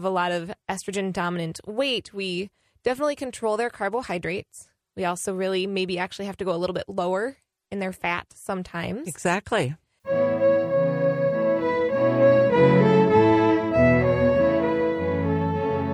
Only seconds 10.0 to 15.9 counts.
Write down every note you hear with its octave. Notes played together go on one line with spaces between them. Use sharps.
A2 E3 B3 E4 C#5
C#5
C#3 E3 B3 C#5
B2 A3 E4
B4
B2 A3 C#4 E4 C#5
C#5
C#3 F#3 A3 E4 B4
A4
A2 A3 E4 A4
E2 B2 B3 E5
C#5
C#3 A3 E4
B4
F#2 E3 A3 C#4
A4
F#2 C#3 E3 A3 C#4